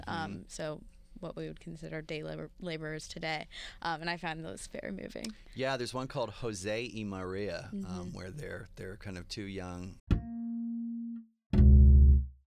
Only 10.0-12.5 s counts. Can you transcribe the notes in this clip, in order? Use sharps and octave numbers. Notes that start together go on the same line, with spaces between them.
A#3
E1 C#2